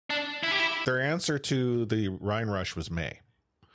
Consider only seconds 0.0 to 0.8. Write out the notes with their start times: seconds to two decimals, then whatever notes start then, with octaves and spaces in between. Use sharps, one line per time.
0.10 D4
0.43 E4
0.51 G4
0.59 E4